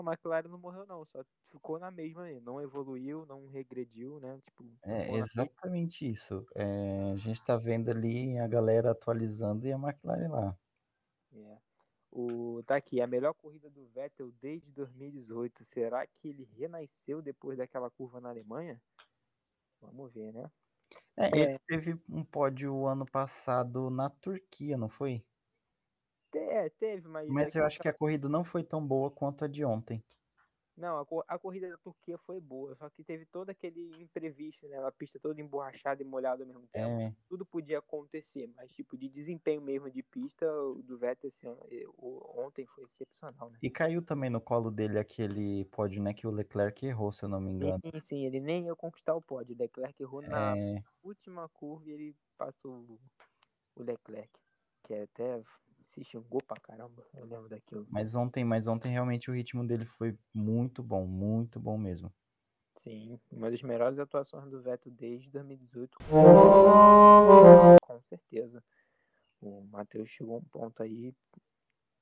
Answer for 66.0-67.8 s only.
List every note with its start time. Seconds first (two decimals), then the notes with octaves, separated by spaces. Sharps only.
66.11 D#3
66.21 F3
66.30 G3
66.40 G#3
66.47 G3
66.62 G#3
67.25 G3
67.40 F3
67.56 F3